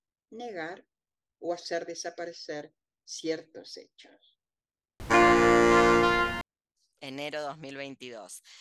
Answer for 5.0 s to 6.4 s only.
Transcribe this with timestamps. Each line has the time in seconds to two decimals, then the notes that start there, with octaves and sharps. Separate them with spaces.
5.11 A#2 F3 D4 F4
5.70 F4
6.00 F4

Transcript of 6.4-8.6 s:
Enero 2022.